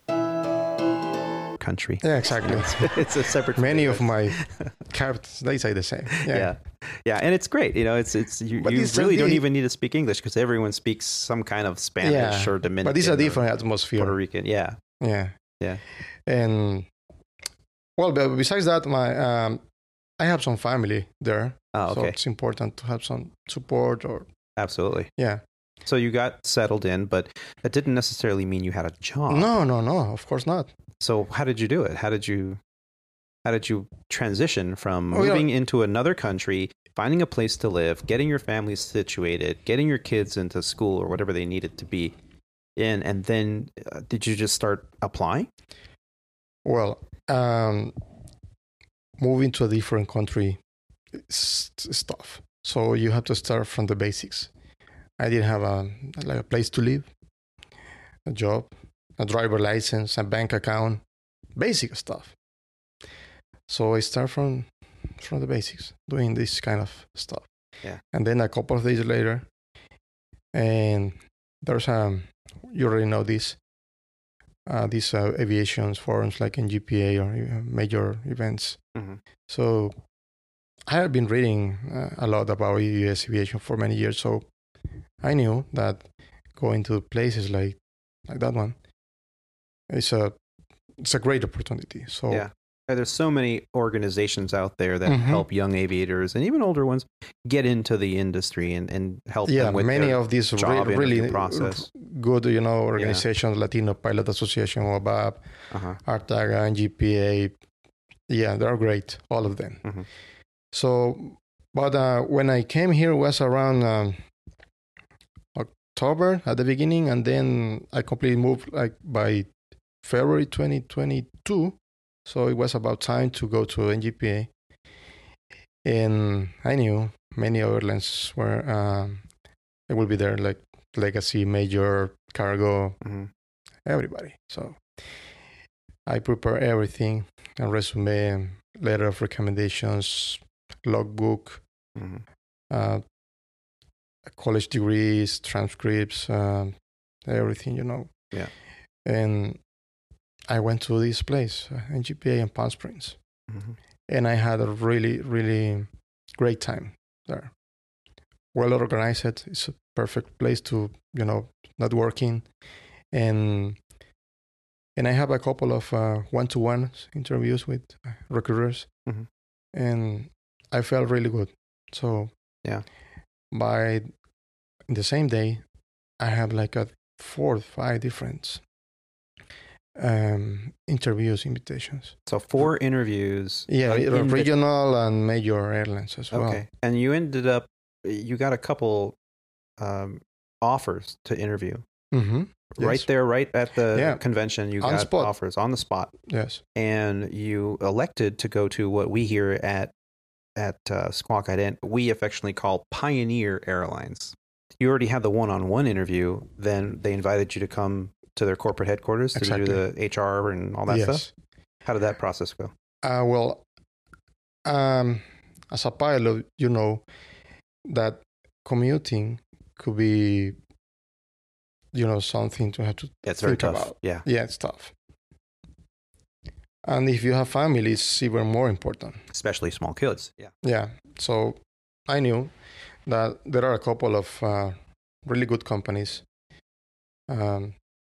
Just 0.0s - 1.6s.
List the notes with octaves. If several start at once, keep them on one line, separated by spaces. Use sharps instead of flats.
E3 E5
E2 D5
E3 C5
G4
E2 A4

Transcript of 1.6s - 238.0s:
country. Yeah, exactly. It's, it's a separate. Many of my characters they say the same. yeah. Yeah. yeah, and it's great. You know, it's it's you, you really don't even need to speak English because everyone speaks some kind of Spanish Yeah, or Dominican. But it's a or different atmosphere. Puerto Rican. Yeah, Yeah. Yeah. And well, but besides that, my um, I have some family there, Oh, so it's important to have some support. Or Absolutely. yeah, So you got settled in, but that didn't necessarily mean you had a job. no, no, no, of course not. So how did you do it? How did you how did you transition from Oh, yeah. moving into another country, finding a place to live, getting your family situated, getting your kids into school or whatever they needed to be in, and then uh, did you just start applying? Well, um, moving to a different country is, is tough. So you have to start from the basics. I didn't have a like a place to live, a job, a driver license, a bank account, basic stuff. So I start from from the basics, doing this kind of stuff. Yeah. And then a couple of days later, and there's a you already know this. uh, these uh, aviation forums like NGPA or uh, major events. Mhm. So I have been reading uh, a lot about U.S. aviation for many years. So I knew that going to places like like that one is a it's a great opportunity. So Yeah. There's so many organizations out there that Mhm. help young aviators and even older ones get into the industry and, and help yeah, them with many of these re- really process. good, you know, organizations, Latino Pilot Association, OBAP, uh-huh. Artaga, NGPA. Yeah, they're great, all of them. Mhm. So, but uh, when I came here was around um, October at the beginning, and then I completely moved like by February 2022. So it was about time to go to NGPA, and I knew many airlines were um, they will be there, like Legacy, Major, Cargo, Mhm. everybody. So I prepare everything, a resume, letter of recommendations, logbook, Mhm. uh, college degrees, transcripts, um, everything, you know. Yeah. And I went to this place, uh, NGPA in Palm Springs, Mhm. and I had a really, really great time there. Well organized. It's a perfect place to, you know, networking, and and I have a couple of uh, one-to-one interviews with uh, recruiters, Mhm. and I felt really good. So Yeah. By the same day, I have like a four or five different um, interviews, invitations. So four interviews. Yeah, uh, invi- regional and major airlines as well. Okay. And you ended up, you got a couple um, offers to interview. hmm Right there, right at the Yeah. convention, you On got spot. offers on the spot. Yes. and you elected to go to what we here at at uh, Squawk Ident we affectionately call Pioneer Airlines. You already had the one-on-one interview. Then they invited you to come to their corporate headquarters to do the HR and all that yes. stuff. How did that process go? Uh, well, um, as a pilot, you know that commuting could be, you know, something to have to. It's very Think tough. about- Yeah, Yeah, it's tough. And if you have family, it's even more important. especially small kids. Yeah. Yeah. So I knew that there are a couple of uh, really good companies um,